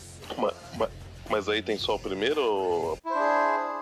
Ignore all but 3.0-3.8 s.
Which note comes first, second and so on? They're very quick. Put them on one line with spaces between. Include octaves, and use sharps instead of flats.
E4 C5 D4 G#4